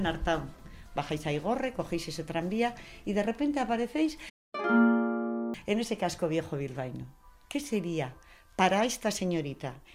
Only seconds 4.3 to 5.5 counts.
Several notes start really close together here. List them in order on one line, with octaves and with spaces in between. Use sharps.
D5 G#4 F4 A#3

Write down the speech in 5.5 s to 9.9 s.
en ese casco viejo bilbaíno. ¿Qué sería para esta señorita